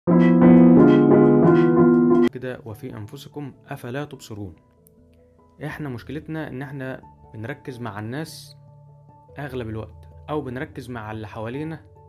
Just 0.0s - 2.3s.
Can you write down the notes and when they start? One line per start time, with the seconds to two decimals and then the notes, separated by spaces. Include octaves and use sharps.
0.07 F3 B3 E4
0.41 F3 B3 E4
0.76 D3 G#3 B3 F4
1.09 D3 G#3 B3 F4
1.42 E3 B3 F4
1.76 E3 B3 F4
2.10 B3 F4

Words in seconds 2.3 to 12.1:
كده وفي أنفسكم أفلا تبصرون. إحنا مشكلتنا إن إحنا بنركز مع الناس أغلب الوقت أو بنركز مع اللي حوالينا